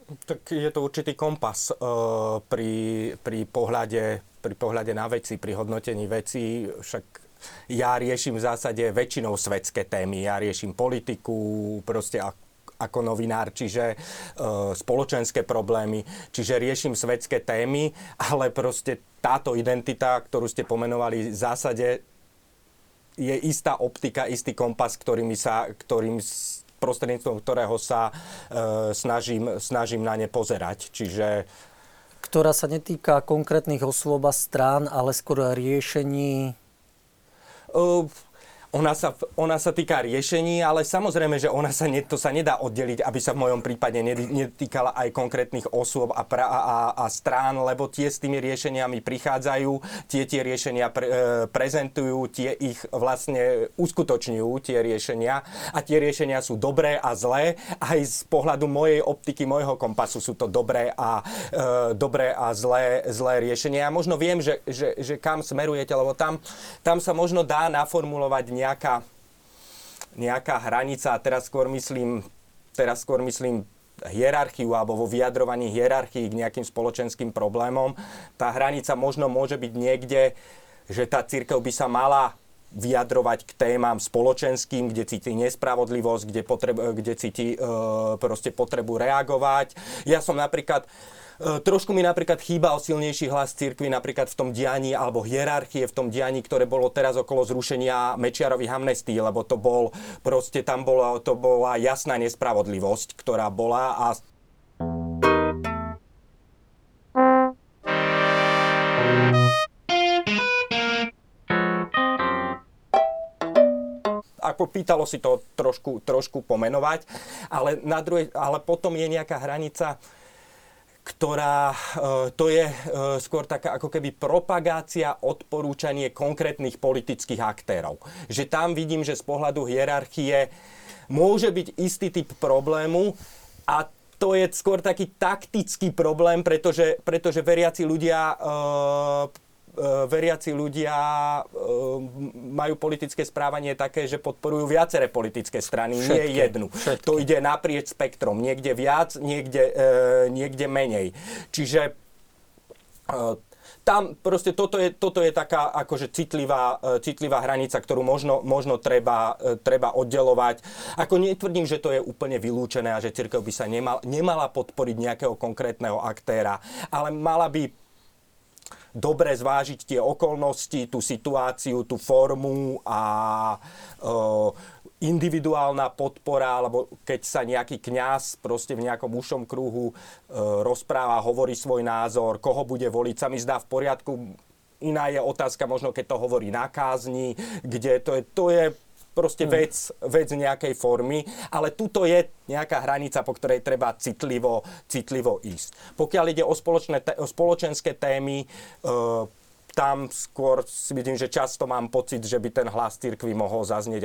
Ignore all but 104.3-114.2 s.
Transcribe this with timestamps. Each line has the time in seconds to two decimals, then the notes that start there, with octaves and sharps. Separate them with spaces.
104.80 E2
105.23 D#4 G4 A#4 B4 C#6
105.64 A3
107.16 C4
107.86 D#3 G3 C4 D5
108.97 B2
109.33 D#5
109.90 F4
110.27 G#3
110.38 B4
110.71 A#3
111.50 F3 G#3 F#4 A4 B4 C#5
111.94 C4 D#5
112.19 F#2 F3 C4 G4
112.94 E5 G5
113.41 E3
113.55 B3 D5 D#5
114.05 G#3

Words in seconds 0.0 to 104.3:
Tak je to určitý kompas uh, pri, pri, pohľade, pri pohľade na veci, pri hodnotení veci. Však ja riešim v zásade väčšinou svetské témy. Ja riešim politiku, proste ako novinár, čiže e, spoločenské problémy, čiže riešim svetské témy, ale proste táto identita, ktorú ste pomenovali, v zásade je istá optika, istý kompas, ktorým sa, ktorým prostredníctvom ktorého sa e, snažím, snažím na ne pozerať. Čiže ktorá sa netýka konkrétnych osôb a strán, ale skôr riešení Of. Ona sa, ona sa týka riešení, ale samozrejme, že ona sa ne, to sa nedá oddeliť, aby sa v mojom prípade netýkala aj konkrétnych osôb a, pra, a, a strán, lebo tie s tými riešeniami prichádzajú, tie tie riešenia pre, e, prezentujú, tie ich vlastne uskutočňujú, tie riešenia. A tie riešenia sú dobré a zlé. Aj z pohľadu mojej optiky, môjho kompasu sú to dobré a, e, dobré a zlé, zlé riešenia. Ja možno viem, že, že, že kam smerujete, lebo tam, tam sa možno dá naformulovať nejaká, nejaká hranica, a teraz skôr myslím, teraz skôr myslím hierarchiu alebo vo vyjadrovaní hierarchii k nejakým spoločenským problémom. Tá hranica možno môže byť niekde, že tá církev by sa mala vyjadrovať k témam spoločenským, kde cíti nespravodlivosť, kde, potreb, kde cíti e, proste potrebu reagovať. Ja som napríklad Trošku mi napríklad chýbal silnejší hlas cirkvi napríklad v tom dianí alebo hierarchie v tom dianí, ktoré bolo teraz okolo zrušenia Mečiarových amnestí, lebo to bol, proste tam bola, to bola jasná nespravodlivosť, ktorá bola a